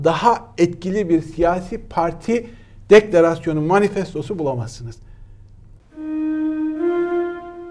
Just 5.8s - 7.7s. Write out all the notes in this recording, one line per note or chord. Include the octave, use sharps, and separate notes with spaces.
D#4
F4